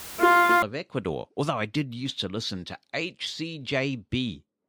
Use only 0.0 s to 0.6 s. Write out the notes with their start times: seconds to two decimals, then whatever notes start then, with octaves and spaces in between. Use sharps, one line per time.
0.20 F4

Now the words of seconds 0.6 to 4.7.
of Ecuador, although I did used to listen to HCJB,